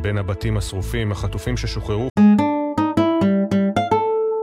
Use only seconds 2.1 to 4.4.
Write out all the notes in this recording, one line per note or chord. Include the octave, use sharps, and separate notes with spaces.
G#3
D4
D#4
E4
G3
G3
F5
A4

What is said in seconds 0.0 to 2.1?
בין הבתים השרופים, החטופים ששוחררו